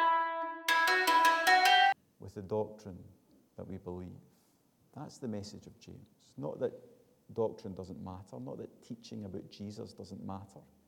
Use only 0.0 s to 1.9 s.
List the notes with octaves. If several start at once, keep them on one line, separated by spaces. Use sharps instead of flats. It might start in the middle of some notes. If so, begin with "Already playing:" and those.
Already playing: E4
E4
F#4
E4
E4
F#4
G4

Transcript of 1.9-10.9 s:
with the doctrine that we believe. That's the message of James. Not that doctrine doesn't matter, not that teaching about Jesus doesn't matter.